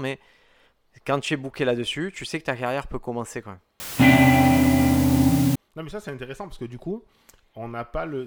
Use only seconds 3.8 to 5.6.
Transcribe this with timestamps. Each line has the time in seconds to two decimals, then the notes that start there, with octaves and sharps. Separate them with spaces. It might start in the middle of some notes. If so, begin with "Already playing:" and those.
4.00 E2 C3 C#4 D4 E5 G5